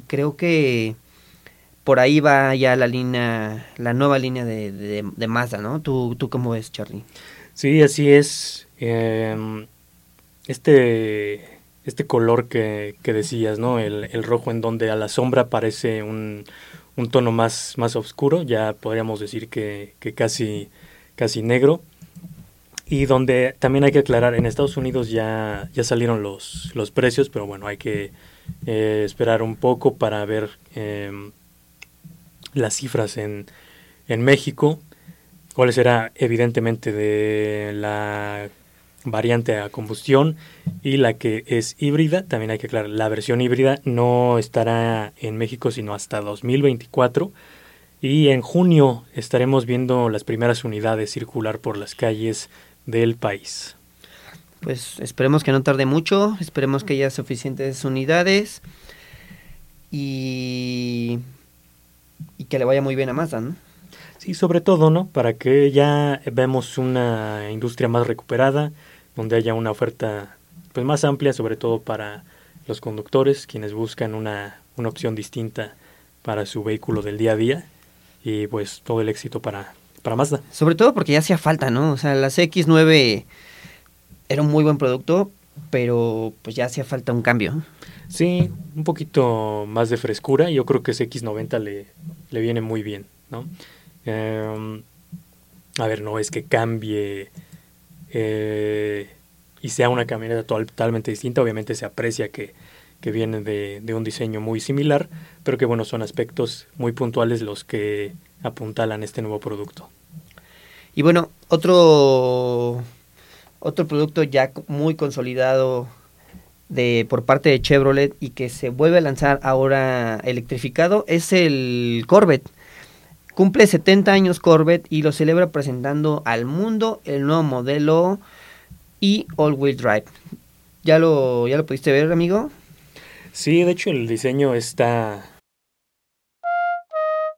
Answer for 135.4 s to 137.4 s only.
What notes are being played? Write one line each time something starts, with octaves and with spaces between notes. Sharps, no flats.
F5
D#5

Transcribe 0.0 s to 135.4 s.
creo que por ahí va ya la línea la nueva línea de, de, Mazda, ¿no? ¿Tú, ¿Tú cómo ves, Charlie? Sí, así es. Em, este este color que, que decías, ¿no? El, el, rojo en donde a la sombra parece un, un tono más, más oscuro, ya podríamos decir que, que casi, casi negro. Y donde también hay que aclarar, en Estados Unidos ya, ya salieron los, los precios, pero bueno, hay que eh, esperar un poco para ver em, las cifras en, en México, cuál será evidentemente de la variante a combustión y la que es híbrida. También hay que aclarar, la versión híbrida no estará en México sino hasta 2024 y en junio estaremos viendo las primeras unidades circular por las calles del país. Pues esperemos que no tarde mucho, esperemos que haya suficientes unidades y, y que le vaya muy bien a Mazda, ¿no? Sí, sobre todo, ¿no? Para que ya vemos una industria más recuperada, donde haya una oferta pues más amplia, sobre todo para los conductores, quienes buscan una, una opción distinta para su vehículo del día a día y pues todo el éxito para, para Mazda. Sobre todo porque ya hacía falta, ¿no? O sea, la X9 era un muy buen producto, pero pues ya hacía falta un cambio. Sí, un poquito más de frescura. Yo creo que ese X90 le, le viene muy bien, ¿no? Eh, a ver, no es que cambie eh, y sea una camioneta totalmente distinta, obviamente se aprecia que, que viene de, de, un diseño muy similar, pero que bueno, son aspectos muy puntuales los que apuntalan este nuevo producto. Y bueno, otro, otro producto ya muy consolidado de, por parte de Chevrolet y que se vuelve a lanzar ahora electrificado es el Corvette. Cumple 70 años Corvette y lo celebra presentando al mundo el nuevo modelo y All Wheel Drive. ¿Ya lo, ¿Ya lo pudiste ver, amigo? Sí, de hecho el diseño está,